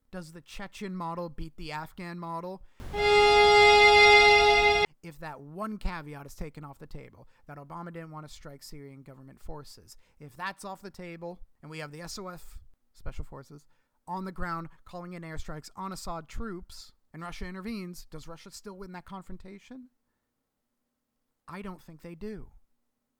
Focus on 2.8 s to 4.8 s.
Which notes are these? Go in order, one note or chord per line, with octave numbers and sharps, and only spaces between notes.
G#4 F5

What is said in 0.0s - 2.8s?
Does the Chechen model beat the Afghan model